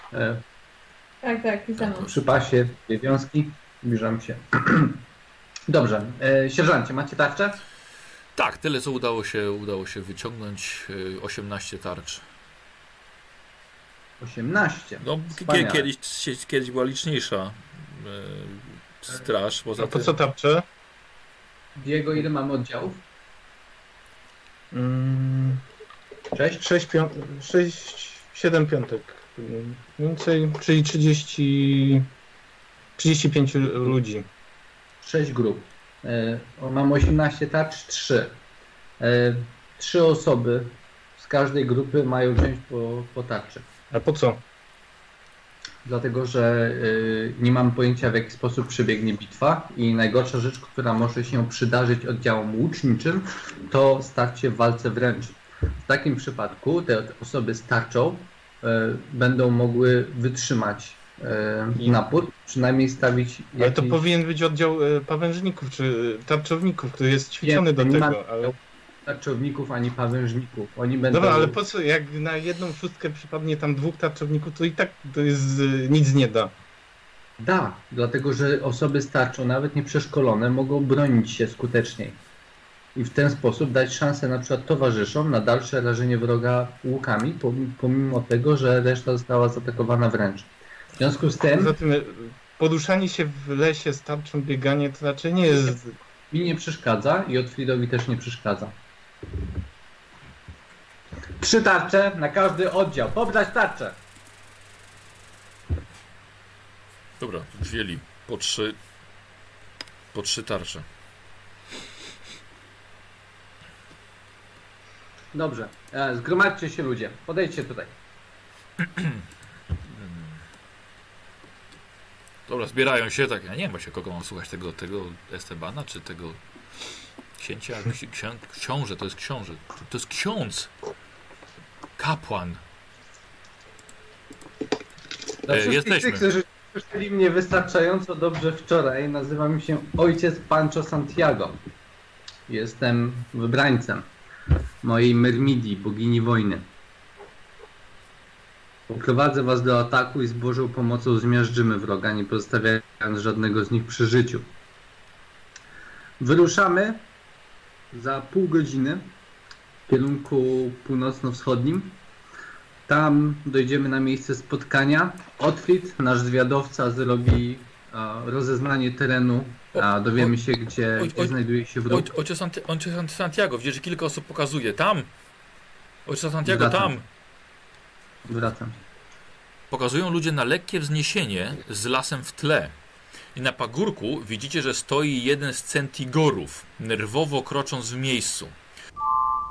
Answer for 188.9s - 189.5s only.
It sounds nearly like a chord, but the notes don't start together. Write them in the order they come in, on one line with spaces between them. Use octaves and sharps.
D6 A5 C6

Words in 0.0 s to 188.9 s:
e, Tak, tak, mną. przy pasie, dwie wiązki, zbliżam się. Dobrze, e, sierżancie, macie tarczę? Tak, tyle co udało się, udało się wyciągnąć. e, 18 tarcz. 18. No, Wspaniale. kiedyś, kiedyś była liczniejsza e, straż. Poza A po tym, co tarcze? Diego, ile mamy oddziałów? Mm, Sześć? 6, pią- 6 7 piątek. Mniej Więcej, czyli 30. 35 ludzi. 6 grup. E, mam 18 tarcz, 3. E, 3 osoby z każdej grupy mają wziąć po, po tarczy. A po co? Dlatego, że y, nie mam pojęcia w jaki sposób przebiegnie bitwa i najgorsza rzecz, która może się przydarzyć oddziałom łuczniczym, to starcie w walce wręcz. W takim przypadku te osoby z tarczą będą mogły wytrzymać I- napór, przynajmniej stawić Ale to jakiś- powinien być oddział e, pawężników czy e, tarczowników, który jest ćwiczony Nie, do nie ma- tego, ale tarczowników ani pawężników. Oni będą. Dobra, ale po co, jak na jedną szóstkę przypadnie tam dwóch tarczowników, to i tak to jest y, nic nie da. Da, dlatego że osoby z tarczą, nawet nieprzeszkolone, mogą bronić się skuteczniej. I w ten sposób dać szansę na przykład towarzyszom na dalsze rażenie wroga łukami, pom- pomimo tego, że reszta została zaatakowana wręcz. W związku z tym Poza tym y, poruszanie się w lesie z tarczą, bieganie to raczej nie jest... mi nie przeszkadza i Otfridowi też nie przeszkadza. Trzy tarcze na każdy oddział. Pobrać tarczę! Dobra, wzięli po trzy. Po trzy tarcze. Dobrze, e, zgromadźcie się ludzie. Podejdźcie tutaj. Dobra, zbierają się tak. Ja nie wiem właśnie kogo mam słuchać, tego, tego Estebana, czy tego księcia, ksi, księ, książę, to jest książę. To jest ksiądz. Kapłan. Dla E, jesteśmy. tych, którzy słyszeli mnie wystarczająco dobrze wczoraj, nazywam się ojciec Pancho Santiago. Jestem wybrańcem mojej Myrmidii, bogini wojny. Poprowadzę was do ataku i z Bożą pomocą zmiażdżymy wroga, nie pozostawiając żadnego z nich przy życiu. Wyruszamy za pół godziny w kierunku północno-wschodnim. Tam dojdziemy na miejsce spotkania. Otfrid, nasz zwiadowca, zrobi a, rozeznanie terenu, a dowiemy się, gdzie, oj, gdzie oj, znajduje się wróg. Oj, ojciec, Santi- ojciec Santiago, widzisz, kilka osób pokazuje. Tam! Ojciec Santiago, Wracam. tam! Wracam. Pokazują ludzie na lekkie wzniesienie z lasem w tle. I na pagórku widzicie, że stoi jeden z centigorów, nerwowo krocząc w miejscu.